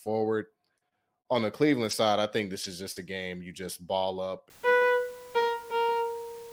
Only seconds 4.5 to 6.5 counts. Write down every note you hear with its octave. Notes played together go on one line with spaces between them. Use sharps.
B4
A#4
A#4